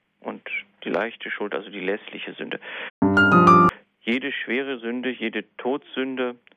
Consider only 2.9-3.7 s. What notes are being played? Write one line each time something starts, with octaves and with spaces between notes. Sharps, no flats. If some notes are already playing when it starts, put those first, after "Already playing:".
G2
F6
F3 D#6
D6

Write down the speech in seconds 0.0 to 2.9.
und die leichte Schuld, also die lässliche Sünde.